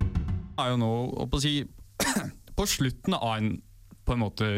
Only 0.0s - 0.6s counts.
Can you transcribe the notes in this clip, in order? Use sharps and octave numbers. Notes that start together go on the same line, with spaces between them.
F#2
E2
F#2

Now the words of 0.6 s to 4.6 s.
er jo nå på si, på slutten av en på en måte